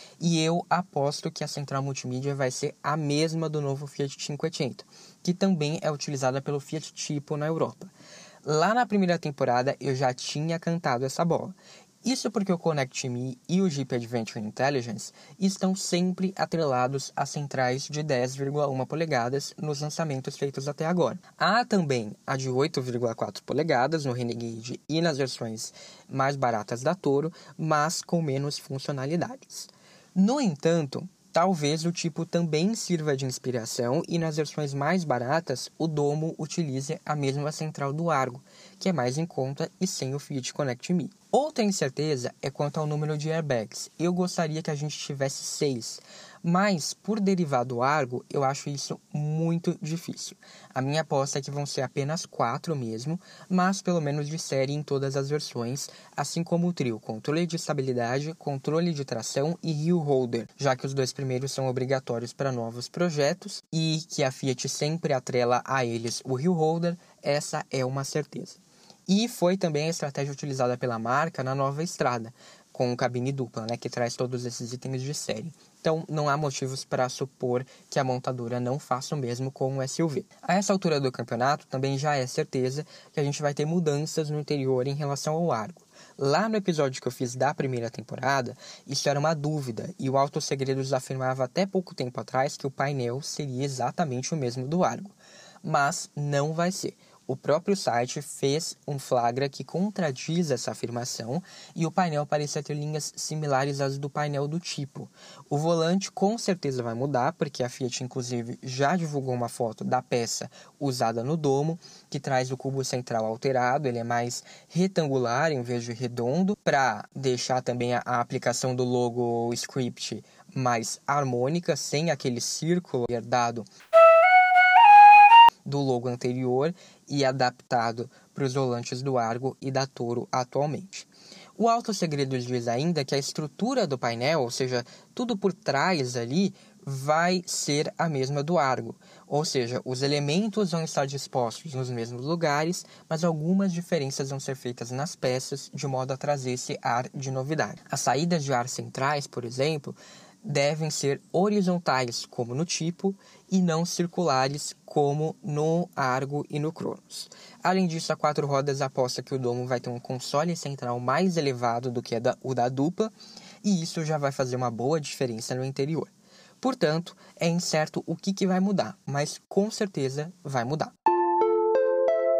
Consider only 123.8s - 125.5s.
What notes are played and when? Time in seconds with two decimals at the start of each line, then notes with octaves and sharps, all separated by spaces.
123.94 E5
124.23 F#5
124.54 F#5
124.77 A#5
124.84 G#5
125.30 A#5